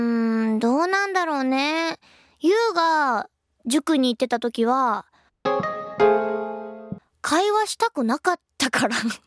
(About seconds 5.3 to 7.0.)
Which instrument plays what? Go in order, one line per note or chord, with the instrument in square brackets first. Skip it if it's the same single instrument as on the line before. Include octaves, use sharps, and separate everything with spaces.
[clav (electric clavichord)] C4 G#4 C#5
D#5
[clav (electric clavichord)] A3 C5 F5 [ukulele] G#4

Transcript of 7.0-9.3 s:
会話したくなかったから